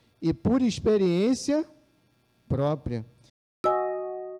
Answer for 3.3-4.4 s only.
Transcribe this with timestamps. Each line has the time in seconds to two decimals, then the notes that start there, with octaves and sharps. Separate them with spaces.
3.64 F#4 D#5 G#5 E6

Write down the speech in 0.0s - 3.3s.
E por experiência própria,